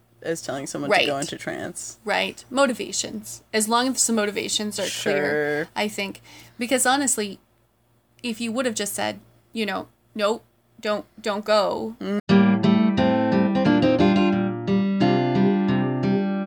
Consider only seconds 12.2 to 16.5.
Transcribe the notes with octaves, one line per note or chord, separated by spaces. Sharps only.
A2 G3 A#3
G3 A3
A2 A3 C4
G3
C4
A#2 A#3 D4
C4 D#4
G3 D4 F4
D4 F4
A#2
G3
C3 D4 F4
G3
C3
G3